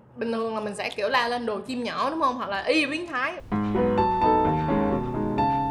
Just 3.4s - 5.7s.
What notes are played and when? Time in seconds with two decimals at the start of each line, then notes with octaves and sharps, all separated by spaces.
3.52 G#2
3.75 F#3 B3 F#4 B4
3.98 F#3 A5
4.21 B3 D#4 A4 A5
4.45 D#2
4.68 D#3 G#3 C#4
4.91 B2
5.14 G#3 D#4
5.38 C#3 A5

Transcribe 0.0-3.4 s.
bình thường là mình sẽ kiểu la lên đồ chim nhỏ đúng không? Hoặc là y biến thái.